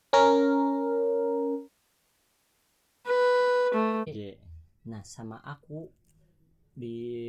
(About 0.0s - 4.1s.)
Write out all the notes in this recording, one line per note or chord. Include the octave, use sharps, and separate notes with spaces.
C#4 A#4
B4
A3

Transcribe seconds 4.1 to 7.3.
J Nah sama aku di